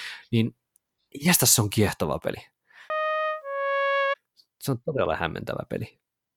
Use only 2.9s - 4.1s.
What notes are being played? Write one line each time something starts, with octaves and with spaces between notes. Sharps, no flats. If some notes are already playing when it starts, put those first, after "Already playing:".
Already playing: D#5
C#5